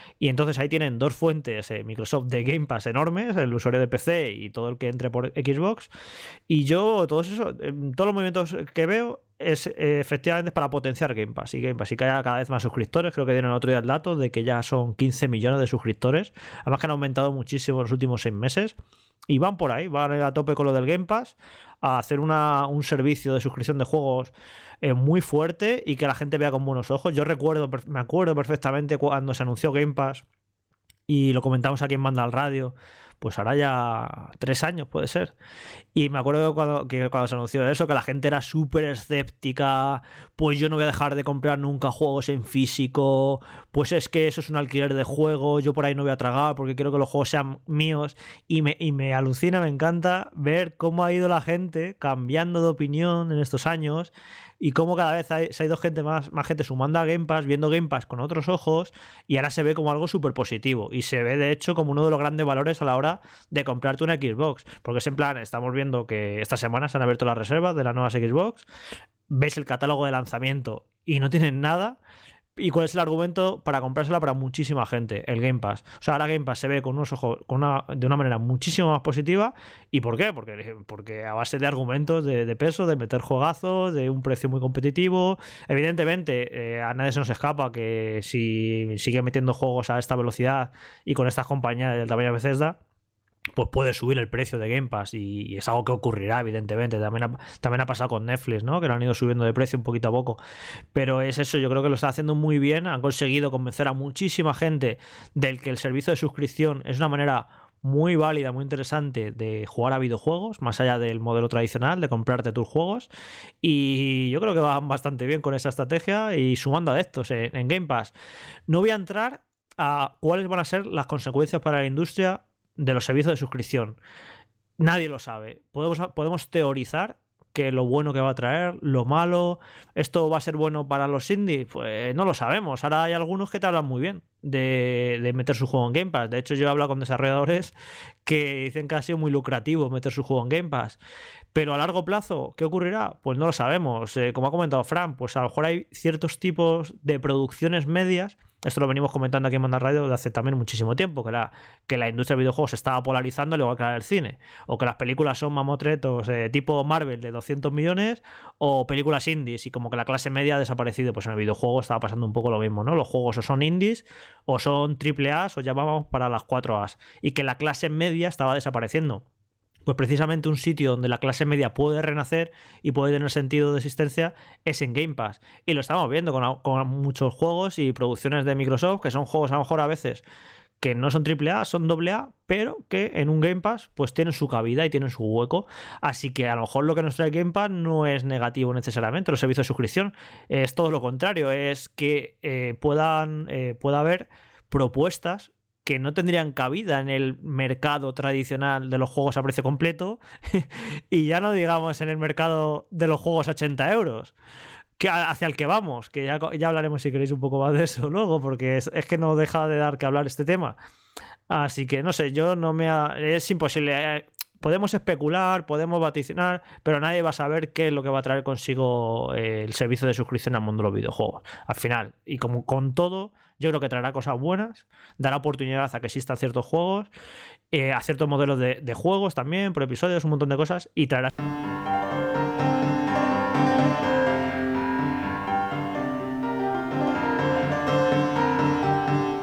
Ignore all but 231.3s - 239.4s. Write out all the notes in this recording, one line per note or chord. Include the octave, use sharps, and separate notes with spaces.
D3
G2
G2 G5
F5
D5
D3 C5
D3 A#4
D3 C4
D3
G2 C4
D4
C4
G2
D3 C4
C4
D3 D4
D4
F2 C5
C3 F5
C3
F2
D3
G2
G2 G5
D3 F5
C3 D5
C3
C3 A#4
G4
C3
F4
D3 C4
D4
F4
F2
A#4
D3 C5
F5
D3
D5
D3 C5
D3
F2 A#4
D3
D3 G4
D3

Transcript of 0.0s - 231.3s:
Y entonces ahí tienen dos fuentes eh, Microsoft de Game Pass enormes, el usuario de PC y todo el que entre por Xbox. Y yo, todos eso, todos los movimientos que veo es eh, efectivamente para potenciar Game Pass y Game Pass y que haya cada vez más suscriptores. Creo que dieron otro día el dato de que ya son 15 millones de suscriptores. Además que han aumentado muchísimo en los últimos seis meses. Y van por ahí, van a tope con lo del Game Pass, a hacer una, un servicio de suscripción de juegos eh, muy fuerte y que la gente vea con buenos ojos. Yo recuerdo, me acuerdo perfectamente cuando se anunció Game Pass y lo comentamos aquí en Manda al Radio, pues ahora ya tres años puede ser. Y me acuerdo cuando, que cuando se anunció eso, que la gente era súper escéptica, pues yo no voy a dejar de comprar nunca juegos en físico, pues es que eso es un alquiler de juego, yo por ahí no voy a tragar porque quiero que los juegos sean míos. Y me, y me alucina, me encanta ver cómo ha ido la gente cambiando de opinión en estos años y cómo cada vez se ha ido gente más, más gente sumando a Game Pass, viendo Game Pass con otros ojos y ahora se ve como algo súper positivo y se ve de hecho como uno de los grandes valores a la hora de comprarte una Xbox, porque es en plan, estamos viendo que esta semana se han abierto las reservas de las nuevas Xbox, ves el catálogo de lanzamiento y no tienen nada ¿Y cuál es el argumento para comprársela para muchísima gente? El Game Pass. O sea, ahora Game Pass se ve con unos ojos de una manera muchísimo más positiva. ¿Y por qué? Porque, porque a base de argumentos de, peso, de meter juegazos, de un precio muy competitivo. Evidentemente, eh, a nadie se nos escapa que si sigue metiendo juegos a esta velocidad y con estas compañías del tamaño de Bethesda, pues puede subir el precio de Game Pass y, es algo que ocurrirá, evidentemente. También ha, también ha pasado con Netflix, ¿no? Que lo han ido subiendo de precio un poquito a poco. Pero es eso, yo creo que lo está haciendo muy bien. Han conseguido convencer a muchísima gente del que el servicio de suscripción es una manera muy válida, muy interesante de jugar a videojuegos, más allá del modelo tradicional de comprarte tus juegos. Y yo creo que van bastante bien con esa estrategia y sumando adeptos en, en Game Pass. No voy a entrar a cuáles van a ser las consecuencias para la industria de los servicios de suscripción. Nadie lo sabe. Podemos, podemos teorizar que lo bueno que va a traer, lo malo, esto va a ser bueno para los indies, pues no lo sabemos. Ahora hay algunos que te hablan muy bien de, meter su juego en Game Pass. De hecho, yo he hablado con desarrolladores que dicen que ha sido muy lucrativo meter su juego en Game Pass. Pero a largo plazo, ¿qué ocurrirá? Pues no lo sabemos. Eh, como ha comentado Fran, pues a lo mejor hay ciertos tipos de producciones medias Esto lo venimos comentando aquí en Manda Radio desde hace también muchísimo tiempo, que la, que la industria de videojuegos se estaba polarizando al igual que la del cine, o que las películas son mamotretos eh, tipo Marvel de 200 millones, o películas indies, y como que la clase media ha desaparecido, pues en el videojuego estaba pasando un poco lo mismo, ¿no? Los juegos o son indies, o son triple A, o llamábamos para las 4 As, y que la clase media estaba desapareciendo pues precisamente un sitio donde la clase media puede renacer y puede tener sentido de existencia es en Game Pass. Y lo estamos viendo con, muchos juegos y producciones de Microsoft, que son juegos a lo mejor a veces que no son AAA, son AA, pero que en un Game Pass pues tienen su cabida y tienen su hueco. Así que a lo mejor lo que nos trae Game Pass no es negativo necesariamente, los servicios de suscripción, es todo lo contrario, es que eh, puedan, eh, pueda haber propuestas que no tendrían cabida en el mercado tradicional de los juegos a precio completo y ya no digamos en el mercado de los juegos a 80 euros. Que hacia el que vamos, que ya, ya hablaremos si queréis un poco más de eso luego, porque es, que no deja de dar que hablar este tema. Así que no sé, yo no me. es imposible. Eh, podemos especular, podemos vaticinar, pero nadie va a saber qué es lo que va a traer consigo eh, el servicio de suscripción al mundo de los videojuegos. Al final, y como con todo, yo creo que traerá cosas buenas, dará oportunidad a que existan ciertos juegos, eh, a ciertos modelos de, juegos también, por episodios, un montón de cosas, y traerá